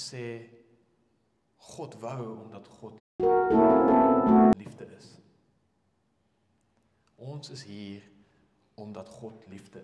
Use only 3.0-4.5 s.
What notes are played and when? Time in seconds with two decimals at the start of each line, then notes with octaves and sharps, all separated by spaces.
3.20 F#4 A#4
3.50 A#3 C#4 E4 A4
3.70 C4
3.88 B3 A4
4.27 A3 F#4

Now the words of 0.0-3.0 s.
sê God wou omdat God